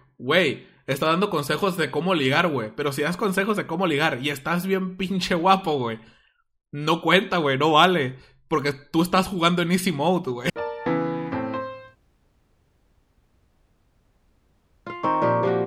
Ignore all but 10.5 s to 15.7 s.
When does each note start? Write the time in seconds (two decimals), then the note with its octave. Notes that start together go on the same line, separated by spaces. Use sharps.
10.56 A#4 D5 A5
10.86 C#3 E3 B3
11.32 A2 C4
11.54 C5
14.86 F4 F5
15.03 D#3 C4 A#5 C#6
15.22 A#2 F3 G4
15.43 F3 A#3 F#4 G4